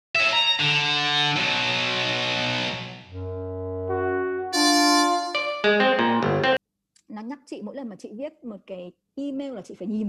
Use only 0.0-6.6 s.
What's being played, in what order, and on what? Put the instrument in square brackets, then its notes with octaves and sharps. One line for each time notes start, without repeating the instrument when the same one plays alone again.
[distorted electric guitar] C#5 E5
A#5
D3
B2 F#3
[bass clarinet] F#2
[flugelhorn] F#4
[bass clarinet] D4 [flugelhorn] F4 [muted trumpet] D5
[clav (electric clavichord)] D5
G#3
C4
A#2
G1
C4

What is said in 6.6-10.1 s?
nó nhắc chị mỗi lần mà chị viết một cái email là chị phải nhìn